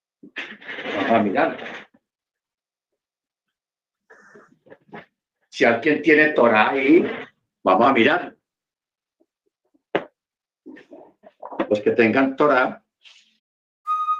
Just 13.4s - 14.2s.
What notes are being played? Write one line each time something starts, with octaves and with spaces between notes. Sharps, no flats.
D#6